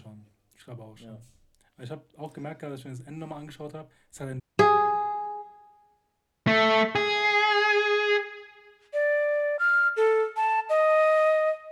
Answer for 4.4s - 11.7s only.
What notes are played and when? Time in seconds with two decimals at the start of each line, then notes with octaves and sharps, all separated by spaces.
4.59 G#4
6.47 A3
6.95 G#4
8.93 D5
9.59 F6
9.97 A4
10.36 A5
10.69 D#5